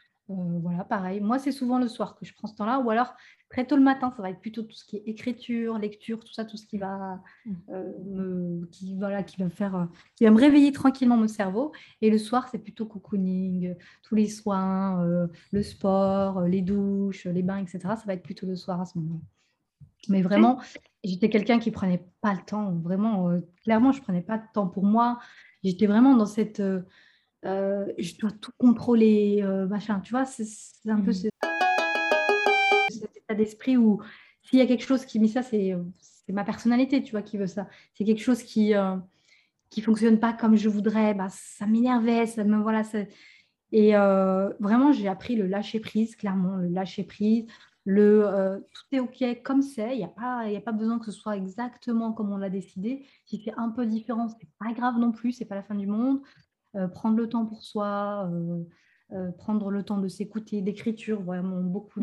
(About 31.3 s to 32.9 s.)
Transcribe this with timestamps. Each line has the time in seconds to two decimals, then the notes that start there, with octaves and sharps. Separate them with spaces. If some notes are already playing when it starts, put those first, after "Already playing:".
31.43 E4 G#5
31.61 F#4
31.78 E4
31.95 E4
32.11 D#4
32.29 G#4
32.46 G#4 G5
32.71 G#4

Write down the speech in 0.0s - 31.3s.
euh, voilà, pareil. Moi, c'est souvent le soir que je prends ce temps-là, ou alors très tôt le matin, ça va être plutôt tout ce qui est écriture, lecture, tout ça, tout ce qui va, mmh. me, qui, voilà, qui va faire, qui va me réveiller tranquillement mon cerveau. Et le soir, c'est plutôt cocooning, tous les soins, le sport, les douches, les bains, etc. Ça va être plutôt le soir à ce moment-là. Mais vraiment, j'étais quelqu'un qui prenait pas le temps. Vraiment, euh, clairement, je prenais pas de temps pour moi. J'étais vraiment dans cette. Euh, euh, je dois tout contrôler, machin. Tu vois, c'est un peu mmh.